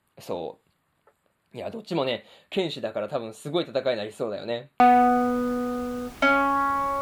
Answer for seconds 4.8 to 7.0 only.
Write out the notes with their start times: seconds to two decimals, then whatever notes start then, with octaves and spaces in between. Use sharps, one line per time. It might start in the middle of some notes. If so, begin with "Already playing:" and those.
Already playing: B3
6.22 C#4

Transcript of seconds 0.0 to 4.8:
そう。いや、どっちもね、剣士だから多分すごい戦いになりそうだよね。